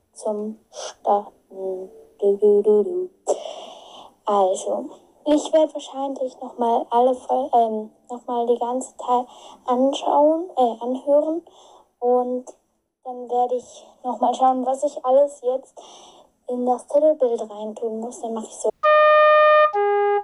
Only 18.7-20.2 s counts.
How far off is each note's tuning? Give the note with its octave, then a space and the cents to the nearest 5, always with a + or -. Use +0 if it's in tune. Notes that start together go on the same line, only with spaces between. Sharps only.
D#5 -40
G#4 -30